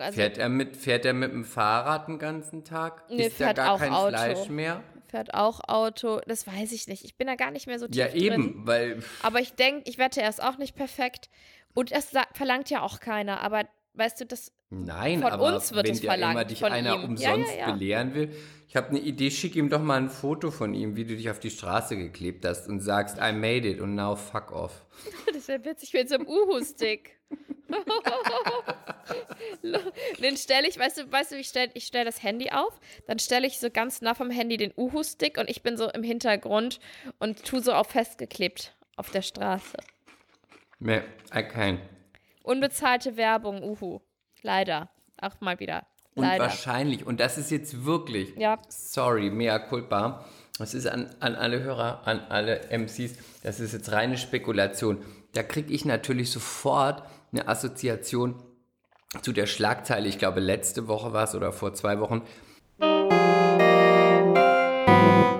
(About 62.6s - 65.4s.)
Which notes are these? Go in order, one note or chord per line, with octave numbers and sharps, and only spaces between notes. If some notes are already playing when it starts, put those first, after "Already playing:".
G3 D#4
F3 F4 G#4
A#3 D#5
C4 F5
G#2 E3 F#3 B3